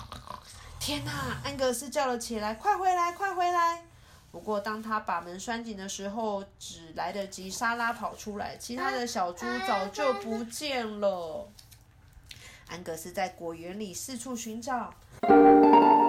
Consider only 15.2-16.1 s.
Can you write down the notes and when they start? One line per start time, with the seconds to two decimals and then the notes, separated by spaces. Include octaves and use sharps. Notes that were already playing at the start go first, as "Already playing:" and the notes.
15.23 F5
15.28 D4 G4 A#4 G5
15.63 A5
15.73 A#5
15.82 A5